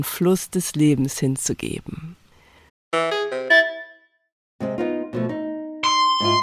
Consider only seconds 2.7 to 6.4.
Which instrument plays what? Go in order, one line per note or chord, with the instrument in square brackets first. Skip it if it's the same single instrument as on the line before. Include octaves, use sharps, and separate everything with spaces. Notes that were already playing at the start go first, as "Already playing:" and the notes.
[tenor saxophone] E3
G#4
C3
[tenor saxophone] E4 [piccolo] A6
[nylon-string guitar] C3 G#3 C4
B3 D#4 F4
B2 F3 A3
D#4
[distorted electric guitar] C6
[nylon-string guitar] G#2 E4 F4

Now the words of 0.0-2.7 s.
Fluss des Lebens hinzugeben.